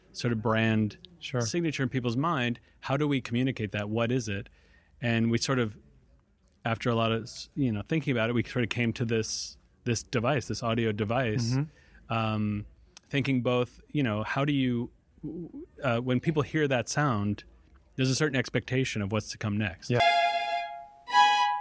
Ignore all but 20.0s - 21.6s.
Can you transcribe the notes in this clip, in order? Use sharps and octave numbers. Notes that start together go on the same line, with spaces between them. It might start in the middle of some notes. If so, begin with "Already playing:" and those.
Already playing: F5 G#5
G#5 B5